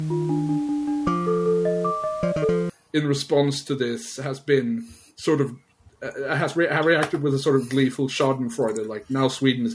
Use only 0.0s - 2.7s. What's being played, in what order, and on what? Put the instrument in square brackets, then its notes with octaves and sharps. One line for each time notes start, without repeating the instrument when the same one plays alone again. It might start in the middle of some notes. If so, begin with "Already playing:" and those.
Already playing: [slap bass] D#3
[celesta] F4
D4
D4
D4
D4
[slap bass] F3 [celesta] D6
[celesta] A4
A4
D#5
D6
D#5
[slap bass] F3 [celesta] D5
[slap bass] D#3
[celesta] A4
[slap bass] F3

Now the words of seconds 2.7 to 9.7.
in response to this, has been sort of uh, has re- have reacted with a sort of gleeful Schadenfreude, like now Sweden is